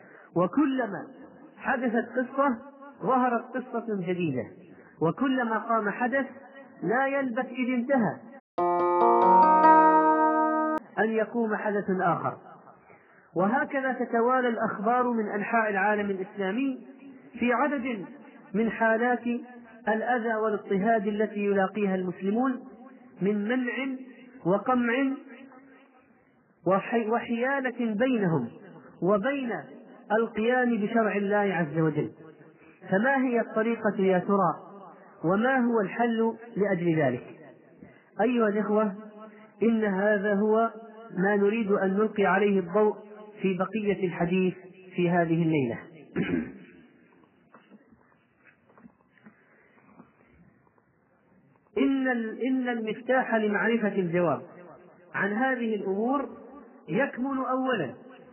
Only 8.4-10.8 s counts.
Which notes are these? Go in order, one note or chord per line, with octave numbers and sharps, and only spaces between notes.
F3
F3
A#3
F#3
D#4
D#4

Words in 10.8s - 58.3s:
أن يقوم حدث آخر. وهكذا تتوالى الأخبار من أنحاء العالم الإسلامي في عدد من حالات الأذى والاضطهاد التي يلاقيها المسلمون من منع وقمع وحيالة بينهم وبين القيام بشرع الله عز وجل. فما هي الطريقة يا ترى؟ وما هو الحل لأجل ذلك؟ أيها الإخوة إن هذا هو ما نريد أن نلقي عليه الضوء في بقية الحديث في هذه الليلة. إن إن المفتاح لمعرفة الجواب عن هذه الأمور يكمن أولا